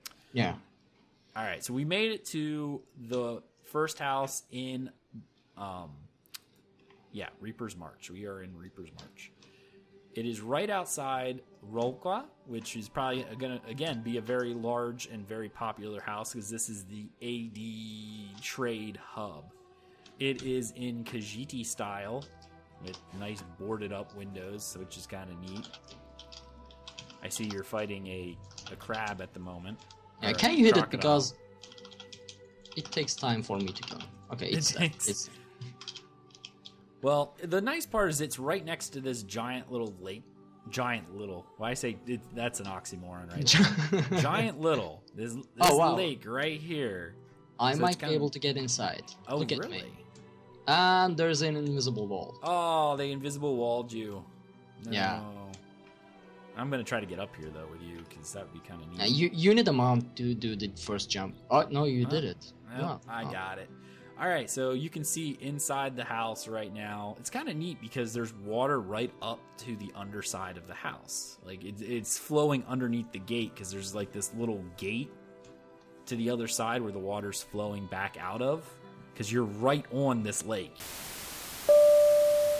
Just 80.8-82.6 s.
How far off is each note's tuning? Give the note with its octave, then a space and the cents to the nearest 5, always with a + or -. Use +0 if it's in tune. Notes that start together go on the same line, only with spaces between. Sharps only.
D5 +10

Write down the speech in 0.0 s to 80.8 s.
Yeah. All right, so we made it to the first house in, um, yeah, Reaper's March. We are in Reaper's March. It is right outside Rawl'kha, which is probably going to again be a very large and very popular house because this is the AD trade hub. It is in Khajiiti style with nice boarded up windows, so which is kind of neat. I see you're fighting a, a crab at the moment. Yeah, can you hit it because it takes time for me to come. Okay, it's It takes- it's Well, the nice part is it's right next to this giant little lake. Giant little. Why I say it, that's an oxymoron, right? giant little. This, oh, this Oh, wow. lake right here. I So might be of- able to get inside. Oh, Look at really? me. And there's an invisible wall. Oh, they invisible walled you. No. Yeah. I'm gonna try to get up here though with you because that would be kind of neat. Yeah, you you need a mount to do the first jump. Oh no, you did it. Well, Yeah. I Oh. got it. All right, so you can see inside the house right now. It's kind of neat because there's water right up to the underside of the house. Like it, it's flowing underneath the gate because there's like this little gate to the other side where the water's flowing back out of. Because you're right on this lake.